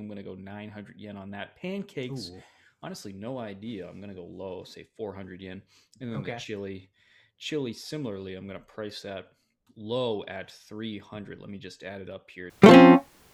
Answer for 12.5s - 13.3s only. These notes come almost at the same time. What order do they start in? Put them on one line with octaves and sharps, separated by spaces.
G3 A3 F3 C4 C#4